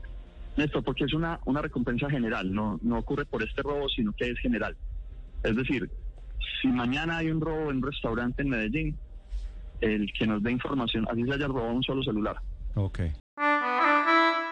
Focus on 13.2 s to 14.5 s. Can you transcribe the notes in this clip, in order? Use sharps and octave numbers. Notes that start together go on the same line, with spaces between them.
D4
B3
E4
D4
E4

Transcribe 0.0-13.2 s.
Néstor, porque es una, una recompensa general, no, no ocurre por este robo, sino que es general. Es decir, si mañana hay un robo en un restaurante en Medellín, el que nos dé información, así se haya robado un solo celular, Ok,